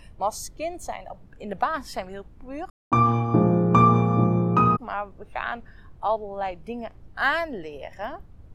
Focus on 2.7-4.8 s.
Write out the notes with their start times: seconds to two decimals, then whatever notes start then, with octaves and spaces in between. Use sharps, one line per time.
2.92 A#2 D6
3.34 F3 G#3
3.74 A#2 D6
4.16 F3 G#3
4.57 A#2 D#6